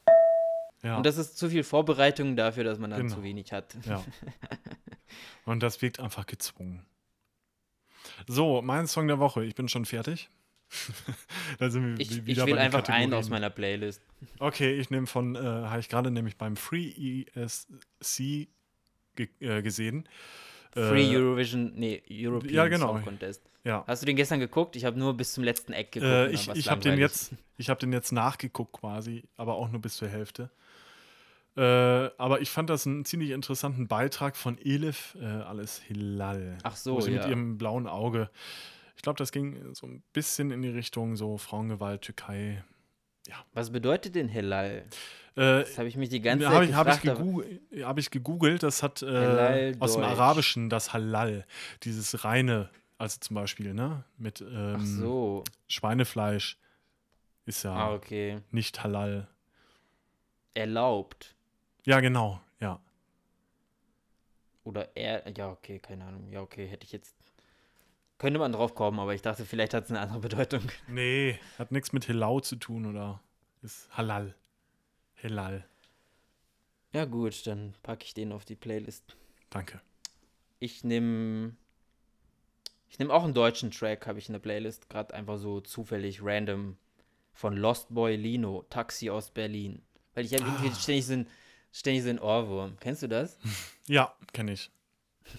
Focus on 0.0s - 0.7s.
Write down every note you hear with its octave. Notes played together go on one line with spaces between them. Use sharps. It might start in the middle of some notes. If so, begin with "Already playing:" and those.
E5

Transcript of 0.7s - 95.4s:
Ja. Und das ist zu viel Vorbereitung dafür, dass man dann Genau. zu wenig hat. Ja. Und das wirkt einfach gezwungen. So, mein Song der Woche. Ich bin schon fertig. da sind wir Ich, wi- ich wieder will bei einfach einen aus Kategorien. meiner Playlist. Okay, ich nehme von, äh, habe ich gerade nämlich beim Free ESC ge äh, gesehen. Free Äh, Eurovision, nee, European ja, genau. Song Contest. Ja. Hast du den gestern geguckt? Ich habe nur bis zum letzten Eck geguckt. Äh, ich ich habe den jetzt, ich habe den jetzt nachgeguckt quasi, aber auch nur bis zur Hälfte. Äh, aber ich fand das einen ziemlich interessanten Beitrag von Elif, äh, alles Hilal. Ach so, sie mit ja. ihrem blauen Auge. Ich glaube, das ging so ein bisschen in die Richtung so Frauengewalt, Türkei. Was bedeutet denn Hilal? Äh, Das habe ich mich die ganze habe Zeit ich, hab ich, gefragt. aber- gegoogelt, hab ich gegoogelt, das hat äh, aus dem. Arabischen das Halal, dieses reine, also zum Beispiel, ne, mit ähm, so. Schweinefleisch ist ja Ah, okay. nicht halal. Erlaubt. Ja, genau, ja. Oder er, ja, okay, keine Ahnung. Ja, okay, hätte ich jetzt. Könnte man drauf kommen, aber ich dachte, vielleicht hat es eine andere Bedeutung. Nee, hat nichts mit Hilau zu tun oder ist halal. Halal. Ja, gut, dann packe ich den auf die Playlist. Danke. Ich nehme. Ich nehme auch einen deutschen Track, habe ich in der Playlist. Gerade einfach so zufällig random. Von Lost Boy Lino, Taxi aus Berlin. Weil ich habe irgendwie ständig so ständig so ein Ohrwurm. Kennst du das? Ja, kenne ich.